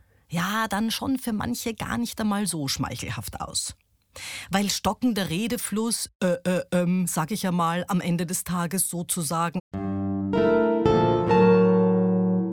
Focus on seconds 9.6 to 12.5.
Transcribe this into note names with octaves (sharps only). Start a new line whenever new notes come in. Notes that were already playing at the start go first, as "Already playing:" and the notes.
G2
A3 E4 A#4
D2 A#2 F3 A4
A2 F#3 A#4 A5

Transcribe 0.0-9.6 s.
ja dann schon für manche gar nicht einmal so schmeichelhaft aus. Weil stockender Redefluss, äh, äh, ähm, sag ich ja mal, am Ende des Tages sozusagen